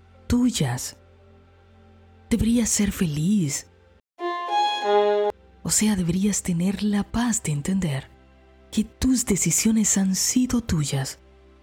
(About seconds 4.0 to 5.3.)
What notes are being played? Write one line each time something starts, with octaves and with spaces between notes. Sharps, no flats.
F4
G#5
G#3